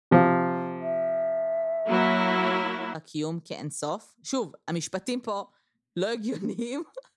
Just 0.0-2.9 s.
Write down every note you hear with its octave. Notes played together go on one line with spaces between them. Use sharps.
C3 F3
E5
F#3 A#3 E4